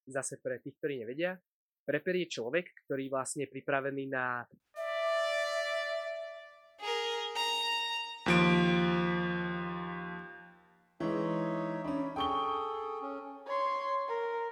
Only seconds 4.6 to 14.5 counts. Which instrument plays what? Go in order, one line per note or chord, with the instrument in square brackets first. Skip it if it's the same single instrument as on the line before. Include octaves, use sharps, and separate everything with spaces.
[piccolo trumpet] D5 [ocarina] E5
[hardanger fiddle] G#4 A#4
A#5
[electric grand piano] D#2 F3 D7
[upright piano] E3 G#3 [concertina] D#4 C#5 E5
[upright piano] C#4 D4 [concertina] B5
[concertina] G#4 A4 [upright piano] G5 C#6 G7
[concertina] C#4
[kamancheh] C#5 C6
A#4